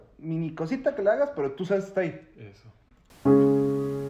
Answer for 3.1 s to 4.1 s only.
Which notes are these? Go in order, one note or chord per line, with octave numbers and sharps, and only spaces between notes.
C#3 G#3 C#4 G#4